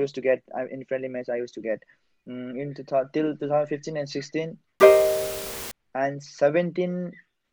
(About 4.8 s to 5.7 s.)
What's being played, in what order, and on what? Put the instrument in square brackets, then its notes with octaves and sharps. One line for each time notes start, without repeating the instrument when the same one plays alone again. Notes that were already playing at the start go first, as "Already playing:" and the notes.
[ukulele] G4 A#4 C5 D#5